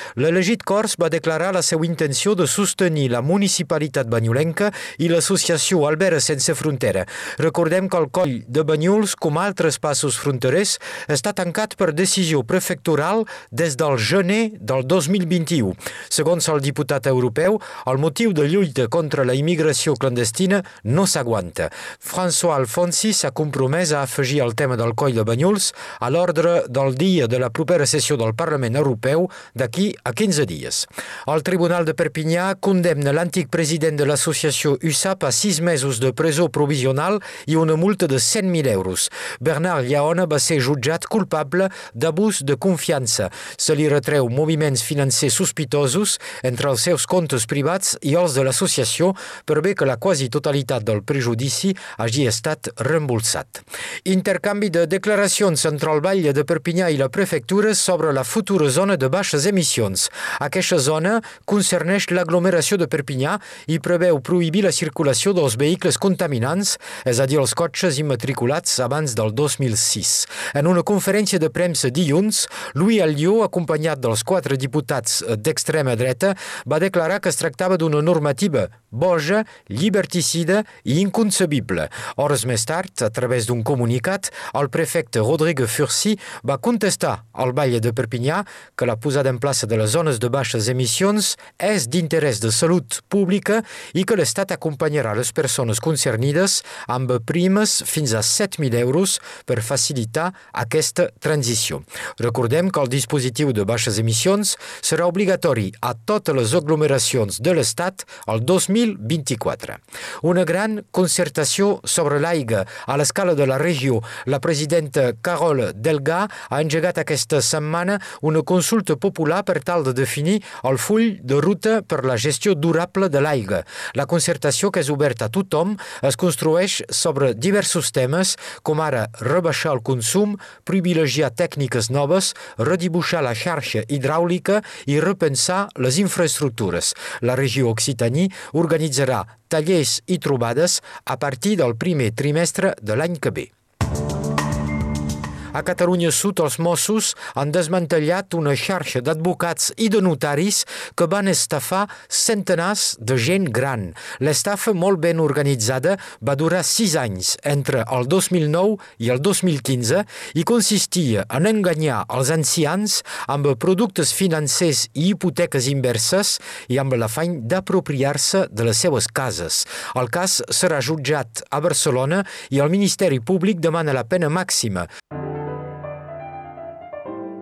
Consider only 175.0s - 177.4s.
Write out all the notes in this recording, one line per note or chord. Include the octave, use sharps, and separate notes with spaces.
F2 D3 F3 F4
G4
A4
B4
B4
D5
E5
G5
G5
F5
E5
E5
F5
D5
A2 G3 C5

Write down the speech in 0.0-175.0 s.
l'elegit Cors va declarar la seva intenció de sostenir la municipalitat banyolenca i l'associació Albera Sense Frontera. Recordem que el coll de Banyuls, com altres passos fronterers, està tancat per decisió prefectural des del gener del 2021. Segons el diputat europeu, el motiu de lluita contra la immigració clandestina no s'aguanta. François Alfonsi s'ha compromès a afegir el tema del coll de Banyuls a l'ordre del dia de la propera sessió del Parlament Europeu d'aquí a 15 dies. El Tribunal de Perpinyà condemna l'antic president de l'associació USAP a sis mesos de presó provisional i una multa de 100.000 euros. Bernard Llaona va ser jutjat culpable d'abús de confiança. Se li retreu moviments financers sospitosos entre els seus comptes privats i els de l'associació per bé que la quasi totalitat del prejudici hagi estat reembolsat. Intercanvi de declaracions entre el Vall de Perpinyà i la prefectura sobre la futura zona de baixes emissions. Aquesta zona concerneix l'aglomeració de Perpinyà i preveu prohibir la circulació dels vehicles contaminants, és a dir, els cotxes immatriculats abans del 2006. En una conferència de premsa dilluns, Louis Alliot, acompanyat dels quatre diputats d'extrema dreta, va declarar que es tractava d'una normativa boja, liberticida i inconcebible. Hores més tard, a través d'un comunicat, el prefecte Rodrigue Fursi va contestar al Vall de Perpinyà que la posada en plaça de les zones de baixes emissions és d'interès de salut pública i que l'Estat acompanyarà les persones concernides amb primes fins a 7.000 euros per facilitar aquesta transició. Recordem que el dispositiu de baixes emissions serà obligatori a totes les aglomeracions de l'Estat el 2024. Una gran concertació sobre l'aigua a l'escala de la regió. La presidenta Carol Delga ha engegat aquesta setmana una consulta popular per tal de definir el full de ruta per la gestió durable de l'aigua. La concertació, que és oberta a tothom, es construeix sobre diversos temes, com ara rebaixar el consum, privilegiar tècniques noves, redibuixar la xarxa hidràulica i repensar les infraestructures. La regió Occitanie organitzarà tallers i trobades a partir del primer trimestre de l'any que ve. A Catalunya Sud, els Mossos han desmantellat una xarxa d'advocats i de notaris que van estafar centenars de gent gran. L'estafa, molt ben organitzada, va durar sis anys, entre el 2009 i el 2015, i consistia en enganyar els ancians amb productes financers i hipoteques inverses i amb l'afany d'apropiar-se de les seues cases. El cas serà jutjat a Barcelona i el Ministeri Públic demana la pena màxima,